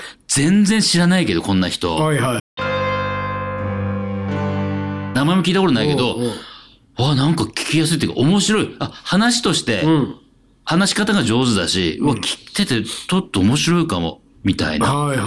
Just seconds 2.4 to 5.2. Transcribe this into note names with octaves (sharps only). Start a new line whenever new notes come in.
G1 C5 F6
G2
D3 D4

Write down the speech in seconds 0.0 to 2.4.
全然知らないけど、こんな人。はいはい。